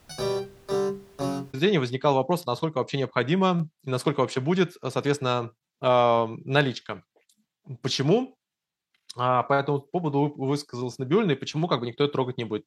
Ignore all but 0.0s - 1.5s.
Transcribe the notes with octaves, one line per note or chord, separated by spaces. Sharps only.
F#5
B2 G3 G5
D3 G3
C#3 F#3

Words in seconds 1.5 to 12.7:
зрения возникал вопрос, насколько вообще необходимо, и насколько вообще будет, соответственно, э, наличка. Почему? А, по этому поводу высказался Набиулина, и почему как бы никто это трогать не будет.